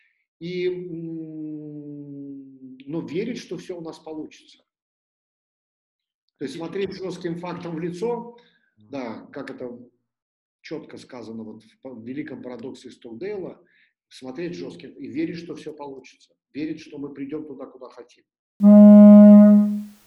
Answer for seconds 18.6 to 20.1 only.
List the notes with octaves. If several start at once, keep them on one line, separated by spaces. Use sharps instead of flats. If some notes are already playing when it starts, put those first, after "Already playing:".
G#3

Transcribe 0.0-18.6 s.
И ну, верить, что все у нас получится. То есть смотреть жестким фактом в лицо, да, как это четко сказано вот в великом парадоксе Стоудейла, смотреть жестким и верить, что все получится. Верить, что мы придем туда, куда хотим.